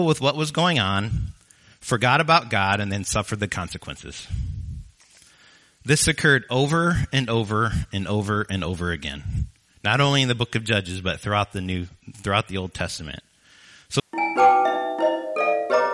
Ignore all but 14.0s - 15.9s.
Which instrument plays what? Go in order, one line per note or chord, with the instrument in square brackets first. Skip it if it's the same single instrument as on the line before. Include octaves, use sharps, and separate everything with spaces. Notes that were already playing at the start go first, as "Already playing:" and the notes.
[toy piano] E4 G#5
D#4 F#4 B4 G5 A5 D6
D#4 E5
E4 C5 D#5
A4 D5 F5
G4 B4 C#5 D#5 A#5 D6